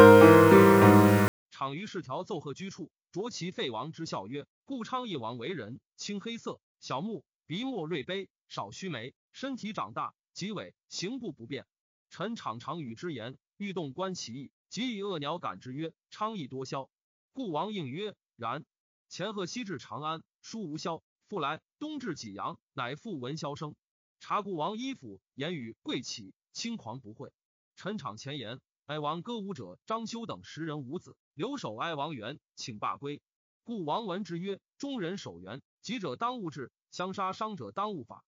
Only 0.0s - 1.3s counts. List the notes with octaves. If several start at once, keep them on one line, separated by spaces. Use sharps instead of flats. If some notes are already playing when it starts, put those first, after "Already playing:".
Already playing: G#2 A#4 C5
E3
G3
G#2